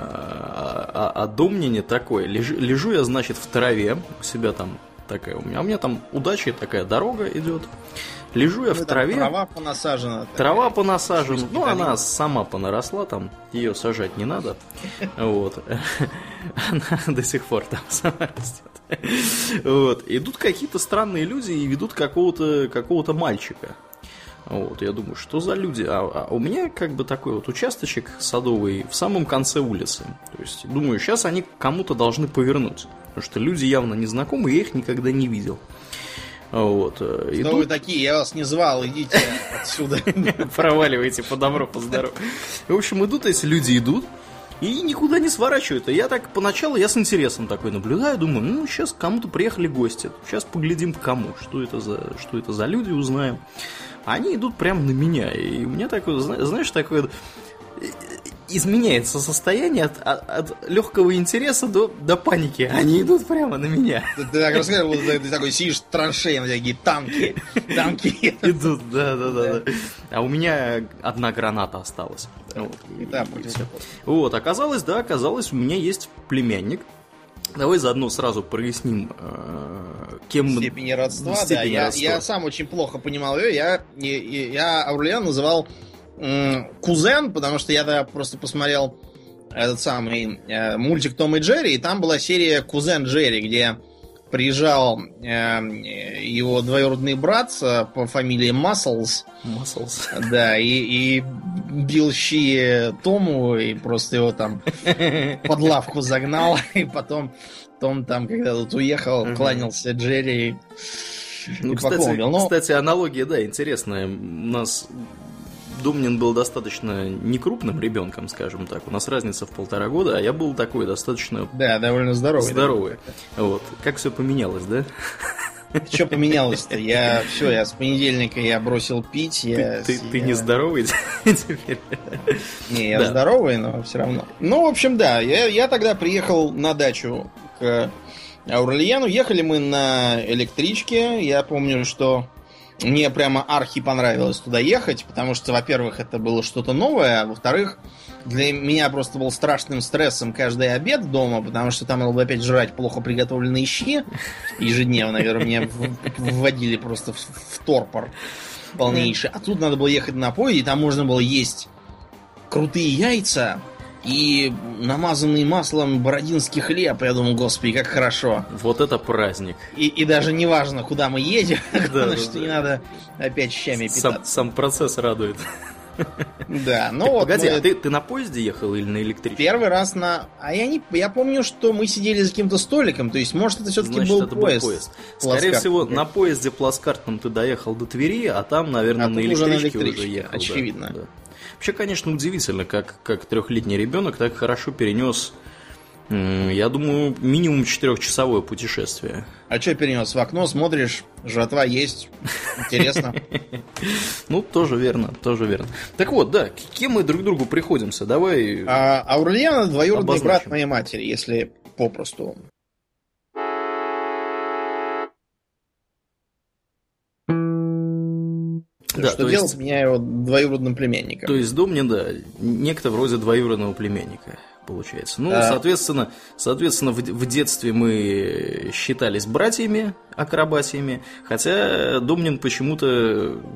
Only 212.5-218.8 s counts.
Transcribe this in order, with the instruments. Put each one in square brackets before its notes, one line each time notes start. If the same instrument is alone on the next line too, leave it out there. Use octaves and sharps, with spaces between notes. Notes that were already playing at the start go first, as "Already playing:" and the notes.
[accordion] C#4 E4 F#4 G#4 A4
[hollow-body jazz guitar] E3